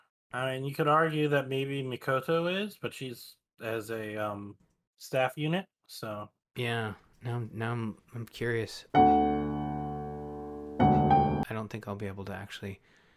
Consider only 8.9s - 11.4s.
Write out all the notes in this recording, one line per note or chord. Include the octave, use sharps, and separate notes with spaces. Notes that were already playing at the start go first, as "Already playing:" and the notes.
D2 D3 F#5
E1 D2 D3 F#5
G5